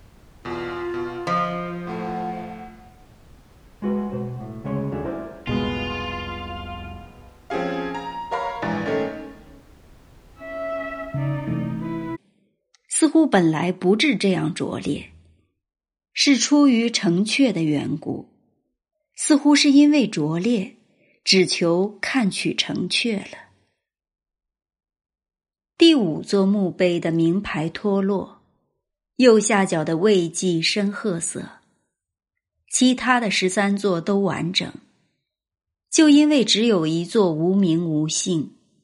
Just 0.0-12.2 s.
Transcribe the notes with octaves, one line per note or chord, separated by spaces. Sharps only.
E2 B2 F4
B2
F3 C5 D#5
A2 A3 F#5
G#3 F#4 B4
B2 C5
A2
D2 C#3 G#3 C#5 C6
D#2 F#3 A3 D4 G#4
E4 A#4 C5 D5
F1 C2 B2 G#3 B3 F4
F3 C4 C#4 G#4 F5
A#5
A#4 C#5 F5 A#5 B5 F6
A#1 G#2 E3 A6
D#3 A3 C#4
C#4 E5
C#3 D#4 D5
C3 E3 A3 D#4
E4 B4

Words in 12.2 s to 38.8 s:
似乎本来不至这样拙劣，是出于成阙的缘故。似乎是因为拙劣，只求看取成阙了。第五座墓碑的名牌脱落，右下角的位记深褐色，其他的十三座都完整。就因为只有一座无名无姓，